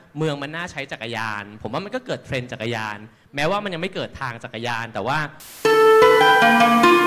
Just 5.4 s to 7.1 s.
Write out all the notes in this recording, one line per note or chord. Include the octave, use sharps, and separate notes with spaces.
A4
B4
G5
A#3
A#3
F4